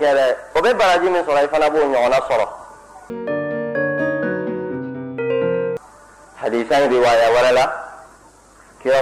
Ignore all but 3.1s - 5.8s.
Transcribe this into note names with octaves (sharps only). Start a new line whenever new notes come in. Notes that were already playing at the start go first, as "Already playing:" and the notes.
Already playing: F#3 A#3
D3 D5
A#3
D3 C#5
D#4 C#5
F#3 B4
F#3
C3
C3
C3 A#4
C5
F3 A#4
A#4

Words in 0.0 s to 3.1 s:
kɛ dɛ o bɛ baraji min sɔrɔ i fana b'o ɲɔgɔnna sɔrɔ